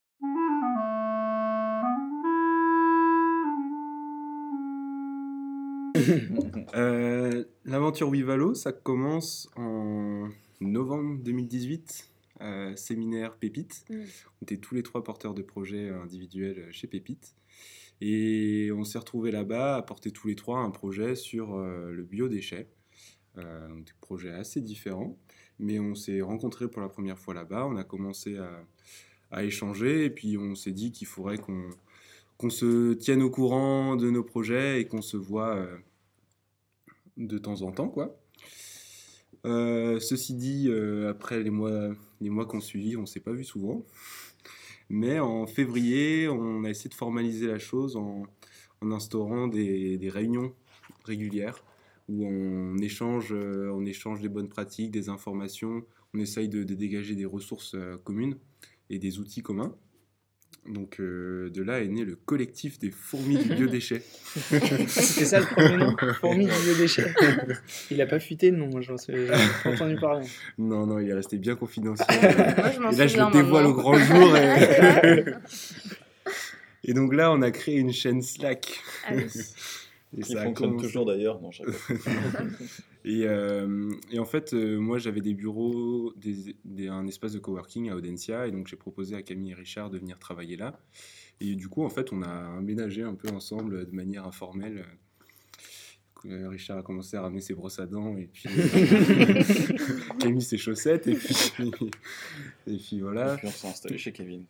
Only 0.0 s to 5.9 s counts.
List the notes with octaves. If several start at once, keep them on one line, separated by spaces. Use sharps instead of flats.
C#4
E4
D4
B3
A3
B3
C#4
D4
E4
D4
C#4
D4
C#4